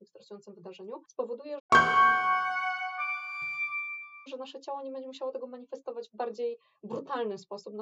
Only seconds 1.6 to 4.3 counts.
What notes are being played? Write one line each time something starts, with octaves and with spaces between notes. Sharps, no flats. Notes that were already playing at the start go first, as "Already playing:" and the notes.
F#5 C#6 G6
D6